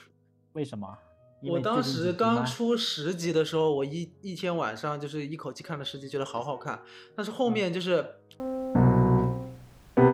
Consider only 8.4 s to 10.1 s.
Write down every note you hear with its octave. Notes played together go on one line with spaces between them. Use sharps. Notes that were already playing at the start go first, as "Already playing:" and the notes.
Already playing: C4
C2 B2 F#3
C3 B3